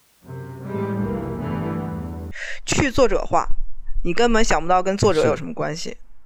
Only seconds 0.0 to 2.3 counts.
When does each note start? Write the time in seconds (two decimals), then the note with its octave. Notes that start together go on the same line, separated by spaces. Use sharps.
0.23 F#2 C3
0.63 A2 E3 G3 G#3
0.99 F1 B1 G2 E3 A#3
1.39 G1 D3 E3 G3 A3 B3
1.84 G1 E2